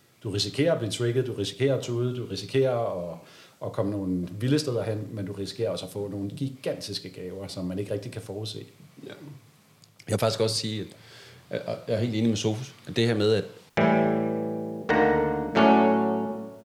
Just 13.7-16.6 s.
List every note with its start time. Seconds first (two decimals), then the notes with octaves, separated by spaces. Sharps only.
13.77 A2 E3 G3
14.89 D2 D3 D#3 A#3 F#5 A#5
15.55 A2 F#3 A3 C#4 D5 F#5